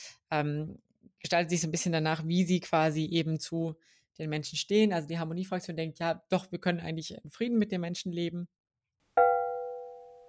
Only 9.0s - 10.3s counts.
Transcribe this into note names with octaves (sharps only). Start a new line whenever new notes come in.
B4 F5 G5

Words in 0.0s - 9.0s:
ähm, gestaltet sich so ein bisschen danach, wie sie quasi eben zu den Menschen stehen. Also die Harmoniefraktion denkt, ja, doch, wir können eigentlich in Frieden mit den Menschen leben.